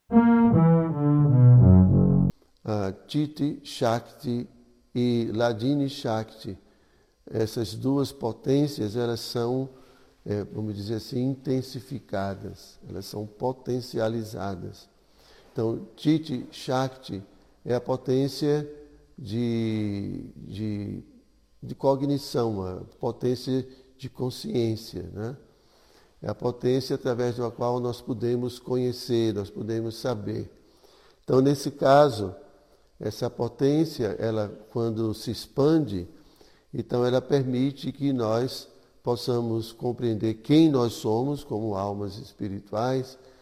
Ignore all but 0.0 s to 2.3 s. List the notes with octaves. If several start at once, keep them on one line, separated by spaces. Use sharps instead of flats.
A#3
E3
D3
B2
F#2
F#1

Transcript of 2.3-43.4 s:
uh, Titi Shakti e Ladini Shakti, essas duas potências, elas são, é, vamos dizer assim, intensificadas, elas são potencializadas. Então, Titi Shakti é a potência de, de, de cognição, a potência de consciência. Né? É a potência através da qual nós podemos conhecer, nós podemos saber. Então, nesse caso, essa potência, ela quando se expande, então ela permite que nós possamos compreender quem nós somos como almas espirituais,